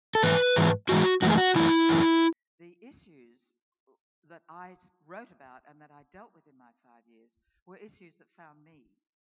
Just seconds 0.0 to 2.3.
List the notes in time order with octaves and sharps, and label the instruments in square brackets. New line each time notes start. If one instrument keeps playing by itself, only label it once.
[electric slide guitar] A4
G#2 E3 B4
G#2 E3 G#3
G#2 E3 G#3 F#4
F#2 E3 A3 F#4
G#4
F#4
F#2 E3 A3 E4
F#2 E3 A3